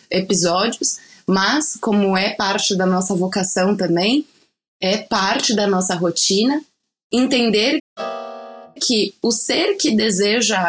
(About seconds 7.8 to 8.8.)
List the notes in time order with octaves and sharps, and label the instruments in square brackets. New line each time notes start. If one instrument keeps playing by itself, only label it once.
[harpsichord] A#3 B3 G4 C#5 D#5 E5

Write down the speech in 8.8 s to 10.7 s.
que o ser que deseja